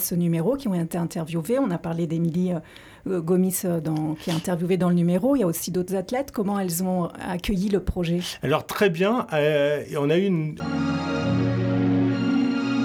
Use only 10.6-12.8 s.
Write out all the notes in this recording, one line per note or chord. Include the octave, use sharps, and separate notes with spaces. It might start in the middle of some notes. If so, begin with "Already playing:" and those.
Already playing: F2 D#3 A#3 C#4 F6
D#6
A#2 F#3 A#3 C#4
B2 A#3 C#4 F6
D#6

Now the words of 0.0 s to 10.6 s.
ce numéro, qui ont été interviewés? On a parlé d'Émilie euh, euh, Gomis euh, dans- qui est interviewée dans le numéro. Il y a aussi d'autres athlètes. Comment elles ont accueilli le projet? Alors très bien, euh, on a eu une,